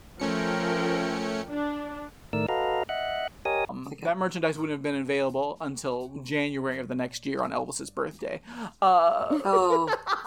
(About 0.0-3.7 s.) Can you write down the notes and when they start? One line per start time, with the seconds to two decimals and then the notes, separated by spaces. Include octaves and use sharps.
0.20 F3 A3 C#4 A#4 G5 C#7
1.49 D4
2.33 A2 D#3 A3 A#4 D5 E6
2.49 F#4 A4 B4 D#5 F5 A#5
2.89 D#5 E5 F#5 F#6
3.45 G4 A#4 C#5 D#5 G#5 D#6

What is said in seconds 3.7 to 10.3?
Um, okay. That merchandise wouldn't have been available until January of the next year on Elvis's birthday. Uh, Oh,